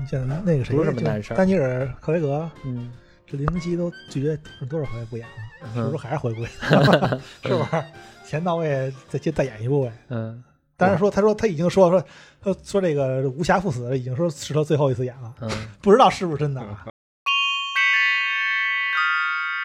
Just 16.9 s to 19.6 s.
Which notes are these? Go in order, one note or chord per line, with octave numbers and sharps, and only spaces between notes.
C#6 D#7 F7 G7
C#6 G6 B6 C#7 E7 F#7
A6 B6
D#6 F6 G6